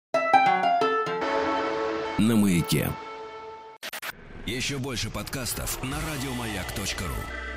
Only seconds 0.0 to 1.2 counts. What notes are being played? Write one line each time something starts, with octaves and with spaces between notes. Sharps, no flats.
E5
G5
F#3
F5
A4
F3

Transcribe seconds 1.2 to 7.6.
на маяке. Еще больше подкастов на радиомаяк.ру.